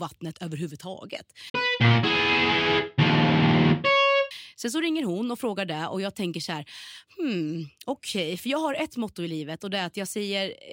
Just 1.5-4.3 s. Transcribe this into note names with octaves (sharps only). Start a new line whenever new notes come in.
B4
A#2 A#3
E4 G#4
D#2 F3
C#5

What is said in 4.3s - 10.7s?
Sen så ringer hon och frågar det och jag tänker så här, hmm, okej, för jag har ett motto i livet och det är att jag säger,